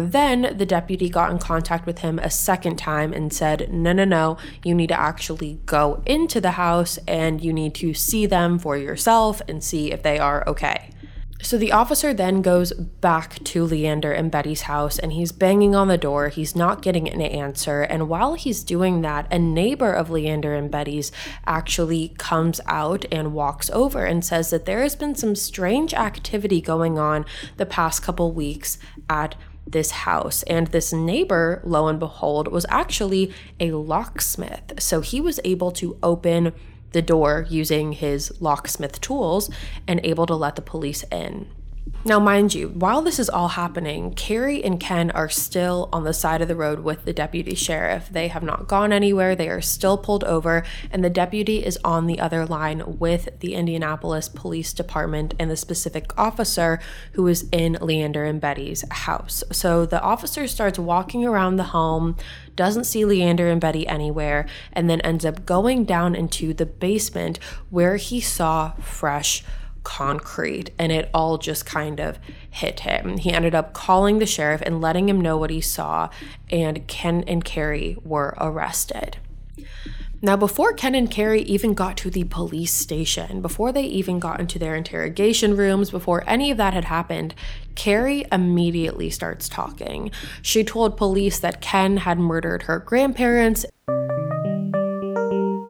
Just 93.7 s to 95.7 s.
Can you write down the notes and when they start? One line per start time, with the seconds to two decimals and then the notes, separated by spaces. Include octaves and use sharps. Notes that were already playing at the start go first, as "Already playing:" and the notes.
93.88 C3 D5
94.09 D5
94.17 D#3
94.31 D#5
94.45 G3
94.74 G3 D5
95.02 G3
95.16 A#4
95.31 G3